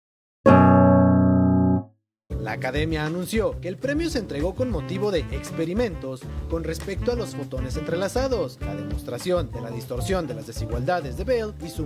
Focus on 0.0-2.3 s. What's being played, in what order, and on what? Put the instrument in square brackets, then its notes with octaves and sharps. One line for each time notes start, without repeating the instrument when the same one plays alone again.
[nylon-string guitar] F#2 B2 C#5